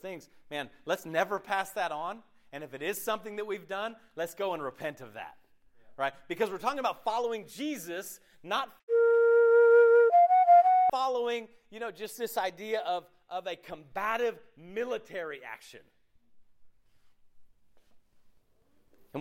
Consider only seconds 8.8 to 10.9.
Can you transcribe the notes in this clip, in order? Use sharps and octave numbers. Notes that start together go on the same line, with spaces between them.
A#4
F5
F#5
F5
F#5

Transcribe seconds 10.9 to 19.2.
following, you know, just this idea of, of a combative military action. And